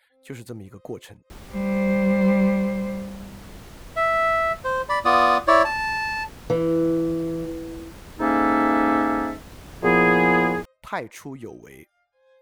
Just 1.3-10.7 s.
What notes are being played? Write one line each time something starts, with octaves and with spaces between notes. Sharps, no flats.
G3 C5
E5
C5
D5 B5
B3 F4 D5 D#6
E4 C#5 D5
A5
E3
G#2 A#3 C#4 D#4 A4 E5
A#2 F3 B3 E4 G#4